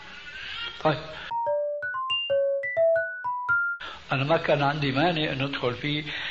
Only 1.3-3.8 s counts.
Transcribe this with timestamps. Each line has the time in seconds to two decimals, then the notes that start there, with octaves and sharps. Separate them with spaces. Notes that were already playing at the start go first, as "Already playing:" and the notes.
1.31 A#5
1.46 D5
1.82 F#6
1.94 C6
2.10 F7
2.30 C#5
2.63 B6
2.77 E5
2.96 F#6
3.24 B5
3.49 F6